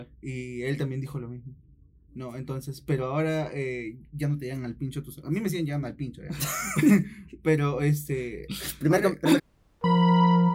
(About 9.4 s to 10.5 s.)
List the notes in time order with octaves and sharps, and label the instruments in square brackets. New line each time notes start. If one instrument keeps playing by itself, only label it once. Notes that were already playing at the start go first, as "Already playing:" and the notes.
[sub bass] F3 [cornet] A#4 [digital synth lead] B5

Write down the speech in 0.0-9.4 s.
y él también dijo lo mismo. No, entonces, pero ahora eh, ya no te llegan al pincho tus, a mí me siguen llegando al pincho, ya. pero este, Primer